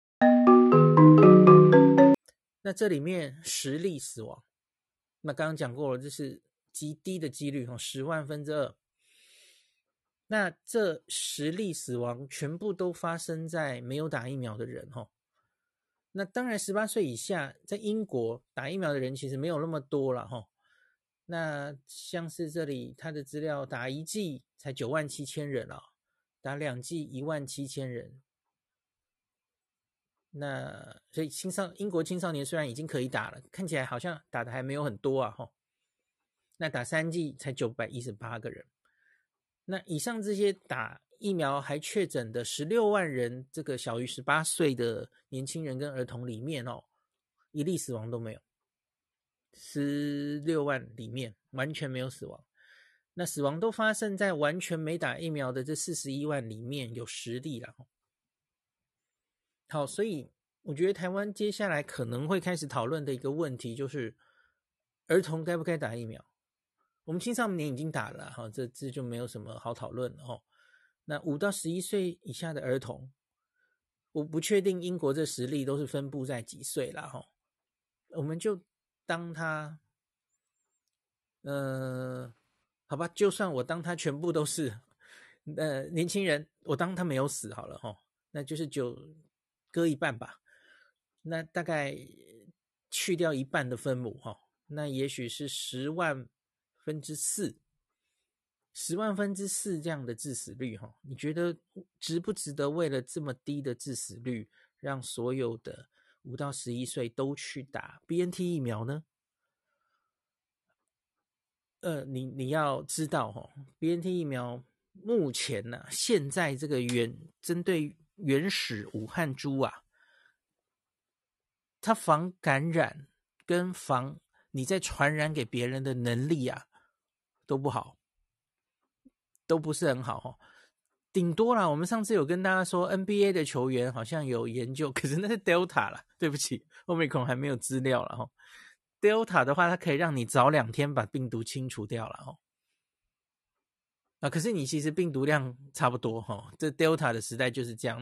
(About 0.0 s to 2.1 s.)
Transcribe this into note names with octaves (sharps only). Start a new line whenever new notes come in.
B3 D#5
B3 F#4
D#3 G#4
D#3 D#4
G#4
F#3 F#4
D#3 F#4
C#4 B4
C#4 C#5